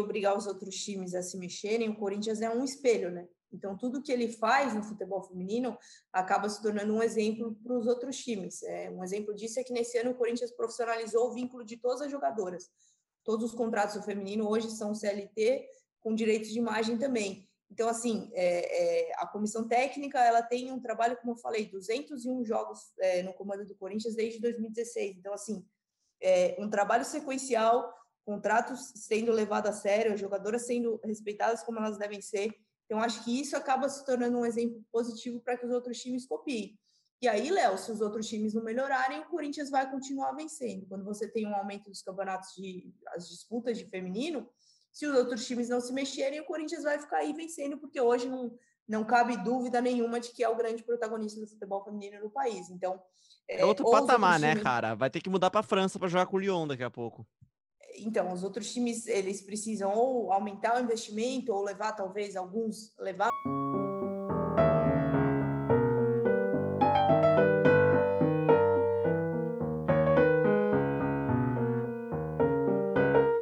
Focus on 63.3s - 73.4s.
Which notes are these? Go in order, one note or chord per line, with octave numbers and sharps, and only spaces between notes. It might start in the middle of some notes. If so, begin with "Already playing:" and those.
Already playing: C#6
C#3
G3
G3
E1
D#2 E5
C#3
C#2
C#2
B2 A#4
A#3
G3 B4
G1
G2 G#5
G5
D#3 E5
E5
G3 B4
G1 B4
G2
D#3
G2 A#4
G2
E3 B4
A#3
D#2
D#2 C#5
C#5
D#3 B4
G#3
C#2
C#2
B2
A#3
A#3
D#2
C#3 A#4
G3
C#2 B4
A#4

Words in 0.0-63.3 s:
obrigar os outros times a se mexerem, o Corinthians é um espelho, né? Então, tudo que ele faz no futebol feminino acaba se tornando um exemplo para os outros times. É, um exemplo disso é que nesse ano o Corinthians profissionalizou o vínculo de todas as jogadoras. Todos os contratos do feminino hoje são CLT, com direitos de imagem também. Então, assim, é, é, a comissão técnica ela tem um trabalho, como eu falei, 201 jogos é, no comando do Corinthians desde 2016. Então, assim, é um trabalho sequencial, contratos sendo levados a sério, jogadoras sendo respeitadas como elas devem ser. Então, acho que isso acaba se tornando um exemplo positivo para que os outros times copiem. E aí, Léo, se os outros times não melhorarem, o Corinthians vai continuar vencendo. Quando você tem um aumento dos campeonatos de as disputas de feminino, se os outros times não se mexerem, o Corinthians vai ficar aí vencendo, porque hoje não, não cabe dúvida nenhuma de que é o grande protagonista do futebol feminino no país. Então, é, é outro patamar, né, times... cara? Vai ter que mudar para a França para jogar com o Lyon daqui a pouco então, os outros times, eles precisam ou aumentar o investimento, ou levar, talvez, alguns, levar